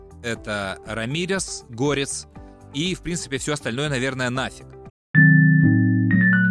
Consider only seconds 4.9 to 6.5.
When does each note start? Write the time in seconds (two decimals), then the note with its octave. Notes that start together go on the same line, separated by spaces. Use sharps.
5.14 C3 D#3 F#3 C4 A6
5.63 A2 F#3 C4 D#4
6.11 A#2 F#3 A3 A#6
6.21 A6
6.33 F#6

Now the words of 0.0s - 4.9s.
это Рамирес, Горец, и, в принципе, все остальное, наверное, нафиг.